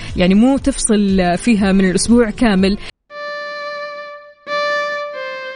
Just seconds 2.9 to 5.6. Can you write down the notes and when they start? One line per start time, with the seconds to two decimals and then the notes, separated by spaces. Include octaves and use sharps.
3.13 D5
4.48 D5
5.15 C5